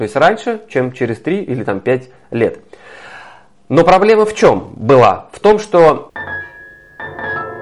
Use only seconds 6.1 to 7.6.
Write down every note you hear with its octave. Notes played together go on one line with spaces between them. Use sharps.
A6
G#6
A6
A6
G#6
E6